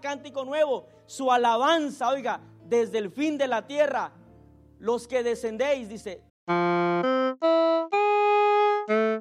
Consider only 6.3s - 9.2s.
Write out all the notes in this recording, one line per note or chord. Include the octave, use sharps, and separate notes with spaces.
F3
C4
E4
G#4
A3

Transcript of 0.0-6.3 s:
cántico nuevo. Su alabanza, oiga, desde el fin de la tierra. Los que descendéis, dice,